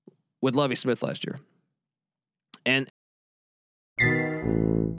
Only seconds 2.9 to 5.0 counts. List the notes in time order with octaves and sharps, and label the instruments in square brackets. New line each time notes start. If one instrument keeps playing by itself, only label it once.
[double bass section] B2 D#3 [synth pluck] A6 B6 C7
[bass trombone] A1 [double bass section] E3